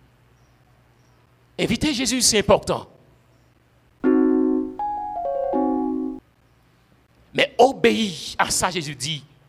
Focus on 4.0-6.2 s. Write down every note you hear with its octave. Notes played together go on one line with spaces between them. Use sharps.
C4 D#4 F#4
G#5
F#5
F5
C#5
C5
F#5
C4 D#4 F#4 G#5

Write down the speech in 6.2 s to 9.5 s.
Mais obéir à ça, Jésus dit,